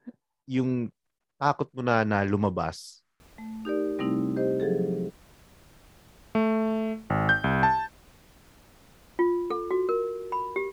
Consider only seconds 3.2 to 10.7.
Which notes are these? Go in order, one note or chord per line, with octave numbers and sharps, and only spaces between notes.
A3
D#4 G4 A#4 D5
C3 G3 A3 C4 D#4 E4
G4 C5 D#5
F3 F#3 G#4 A4
A3
G#1
G6
C2
A5
F4
A4
F#4
A#4
B5
G4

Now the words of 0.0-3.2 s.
yung takot mo na na lumabas